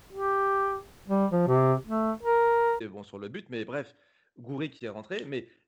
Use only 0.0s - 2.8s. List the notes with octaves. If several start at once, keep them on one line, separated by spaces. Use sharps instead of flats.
G4
G3
F3
C3
A3
A#4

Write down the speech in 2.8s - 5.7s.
bon sur le but. Mais bref, Gouiri qui est rentré, mais